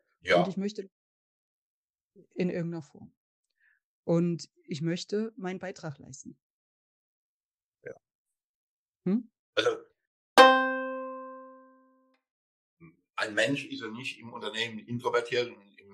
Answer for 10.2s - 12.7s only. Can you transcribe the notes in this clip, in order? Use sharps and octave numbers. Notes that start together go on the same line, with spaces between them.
C4 C5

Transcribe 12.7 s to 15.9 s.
ein Mensch ist ja nicht im Unternehmen introvertiert und